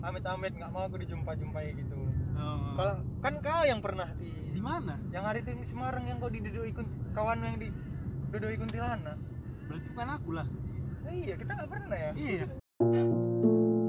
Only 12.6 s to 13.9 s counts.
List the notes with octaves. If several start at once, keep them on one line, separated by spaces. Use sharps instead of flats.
A#2
F3
A3